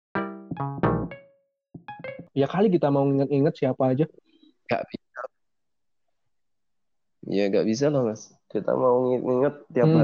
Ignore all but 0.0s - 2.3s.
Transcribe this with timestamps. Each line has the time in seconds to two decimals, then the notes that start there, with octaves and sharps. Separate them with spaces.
0.15 G3 E4 A#4 D5
0.57 C#3 G#5
0.83 A#1 D#3 E3 G3 A3
1.11 C#5
1.88 G#5
2.04 C5 C#5